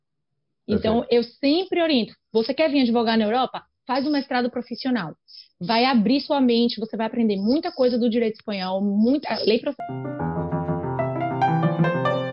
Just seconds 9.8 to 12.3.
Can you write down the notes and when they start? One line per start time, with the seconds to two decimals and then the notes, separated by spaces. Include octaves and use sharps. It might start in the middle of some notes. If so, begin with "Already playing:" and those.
Already playing: F5
9.89 C3
10.05 D4
10.19 E2
10.36 F2
10.52 F2
10.68 F2
10.83 C3
10.99 C3 E5
11.16 E4 F5
11.31 C3
11.42 G5
11.48 E3
11.63 F3 D5
11.79 F3
11.84 C5
11.94 C3
12.05 D5
12.11 C4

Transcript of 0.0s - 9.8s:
Então, eu sempre oriento. Você quer vir advogar na Europa? Faz um mestrado profissional. Vai abrir sua mente, você vai aprender muita coisa do direito espanhol, muita, a lei